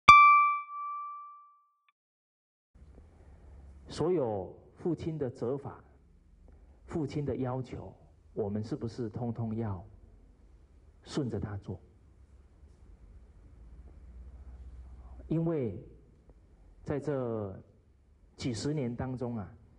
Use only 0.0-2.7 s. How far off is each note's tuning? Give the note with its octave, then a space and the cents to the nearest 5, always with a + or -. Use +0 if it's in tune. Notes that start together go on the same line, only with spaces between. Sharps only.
D6 -10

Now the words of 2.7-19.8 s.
所有父亲的责罚，父亲的要求，我们是不是通通要顺着他做？因为在这几十年当中啊，